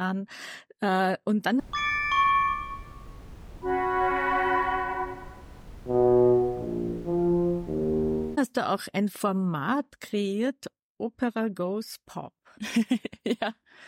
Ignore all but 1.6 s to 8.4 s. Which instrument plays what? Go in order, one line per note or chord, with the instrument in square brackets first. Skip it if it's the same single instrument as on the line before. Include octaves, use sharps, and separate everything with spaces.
[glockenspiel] D6 A6 C#7 D7
C#6
[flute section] C#4 F#4 B5
[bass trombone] B2
A#1
F3
D#2